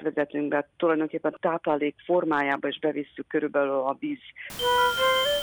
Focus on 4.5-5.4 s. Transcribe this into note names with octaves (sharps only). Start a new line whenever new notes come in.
B4 G7
F6
C5 G7
G7
D5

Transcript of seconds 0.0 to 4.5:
szervezetünkbe, tulajdonképpen táplálék formájába is bevisszük körülbelül a víz